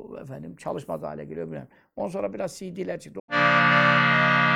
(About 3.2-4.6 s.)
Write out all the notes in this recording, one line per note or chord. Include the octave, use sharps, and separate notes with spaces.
C#3 F3 A#3 D4 D5
D5
D#5